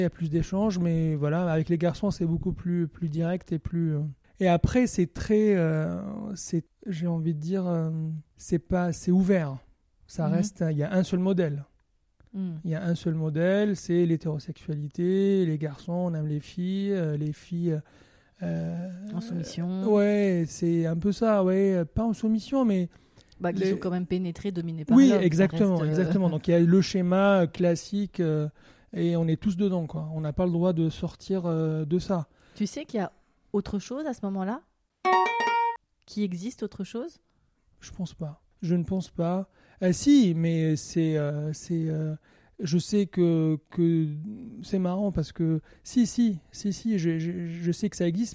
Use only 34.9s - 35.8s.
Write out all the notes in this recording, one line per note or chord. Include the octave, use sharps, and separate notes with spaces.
F#4
A#5
A#4
A#5
A#4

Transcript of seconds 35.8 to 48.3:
Qui existe autre chose? Je pense pas. Je ne pense pas. Euh, si, mais c'est, euh, c'est. euh, je sais que, que c'est marrant parce que si, si, si, si, je, je, je sais que ça existe,